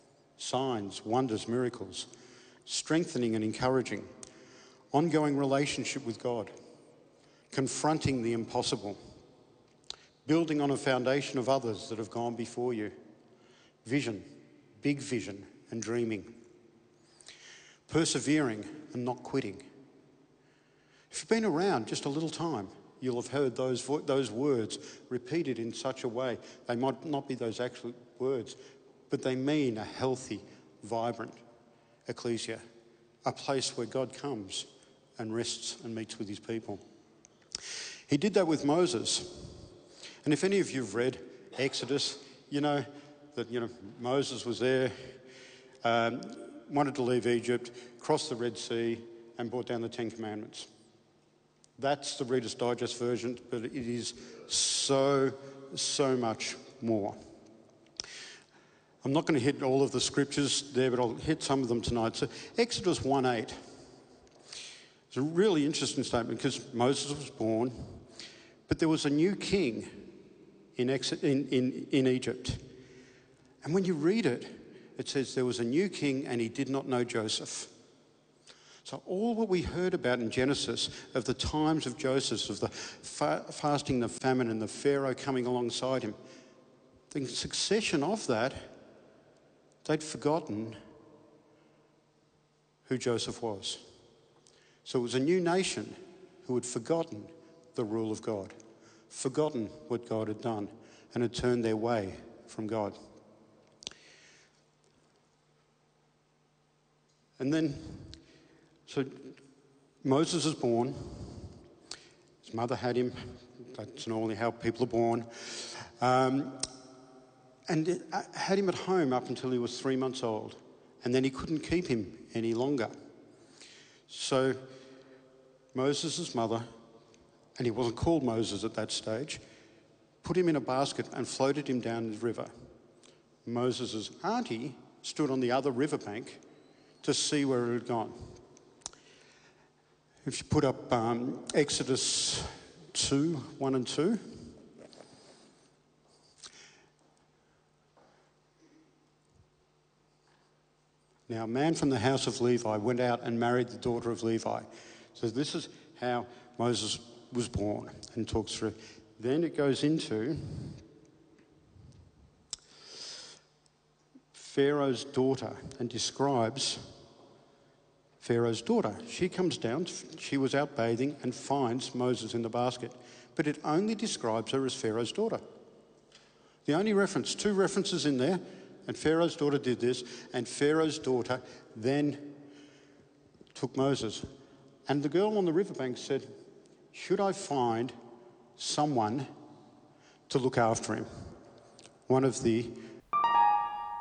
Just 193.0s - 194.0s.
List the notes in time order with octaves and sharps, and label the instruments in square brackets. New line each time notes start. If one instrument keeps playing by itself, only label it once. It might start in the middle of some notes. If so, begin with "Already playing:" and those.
[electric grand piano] D6
A#5
G#5